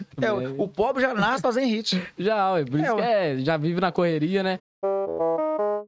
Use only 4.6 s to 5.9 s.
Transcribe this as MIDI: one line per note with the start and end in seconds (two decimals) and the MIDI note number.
4.83 5.03 55
5.07 5.18 40
5.19 5.35 52
5.38 5.56 63
5.58 5.77 56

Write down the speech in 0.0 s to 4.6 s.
É, o pobre já nasce fazendo hit. Já, ué, por isso é, já vive na correria, né?